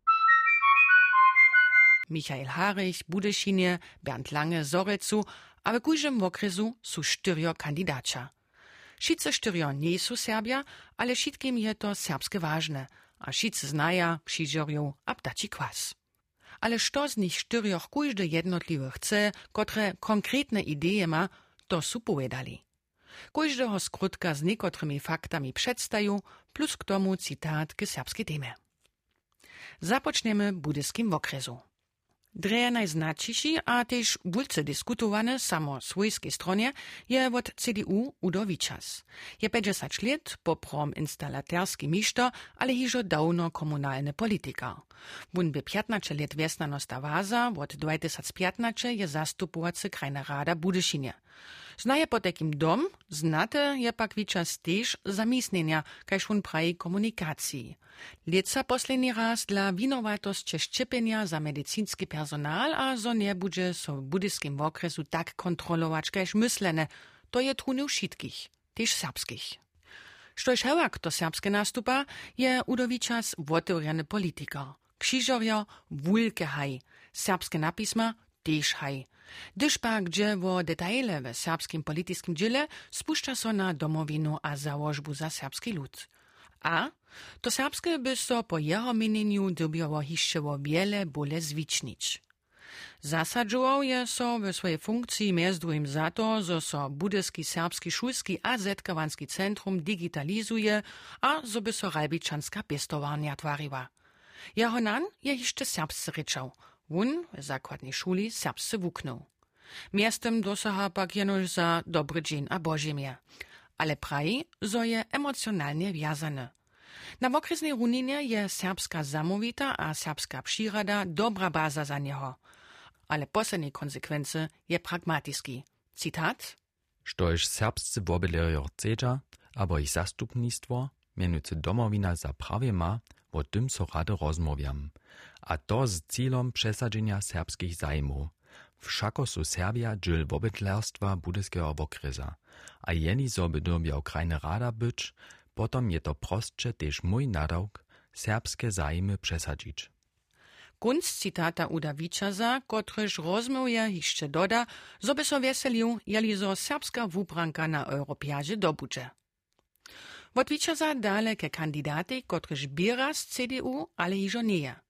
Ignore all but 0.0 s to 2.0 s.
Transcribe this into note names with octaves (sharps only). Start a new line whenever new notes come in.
E6
A#6
D7
C#6
D#7
F#6
C6
C7
F#6
C7